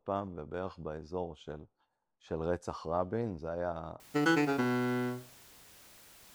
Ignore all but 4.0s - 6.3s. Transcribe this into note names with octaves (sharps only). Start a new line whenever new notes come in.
D3
E3
D3
C#3
B2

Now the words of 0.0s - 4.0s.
פעם, ובערך באזור של, של רצח רבין, זה היה